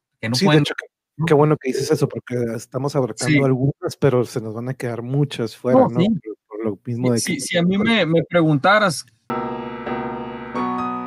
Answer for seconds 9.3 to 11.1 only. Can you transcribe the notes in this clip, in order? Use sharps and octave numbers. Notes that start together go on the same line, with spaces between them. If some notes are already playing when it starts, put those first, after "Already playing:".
Already playing: C#2 B2 A#3 E6
C#2 B2 A#3
B2 F#3 B3 C#6
D#6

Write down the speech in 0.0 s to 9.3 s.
que no pueden... Qué bueno que dices eso, porque estamos abarcando algunas, pero se nos van a quedar muchas fuera, ¿no? Por, lo mismo de que, si a mí me, me, preguntaras,